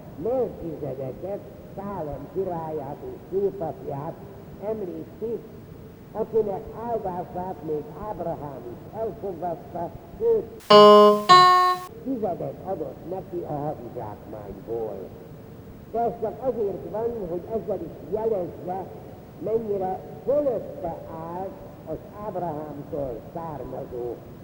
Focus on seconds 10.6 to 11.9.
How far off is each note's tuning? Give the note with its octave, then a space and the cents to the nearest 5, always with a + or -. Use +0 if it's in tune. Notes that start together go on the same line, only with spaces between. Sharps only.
G#3 +5
F#4 -30